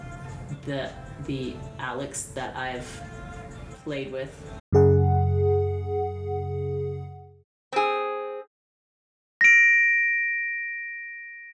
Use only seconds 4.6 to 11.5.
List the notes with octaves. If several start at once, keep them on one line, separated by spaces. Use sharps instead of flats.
F#2 C#3 G#4 F#5
C4 G#4
A#6 D7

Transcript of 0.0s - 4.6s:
the the Alex that I've played with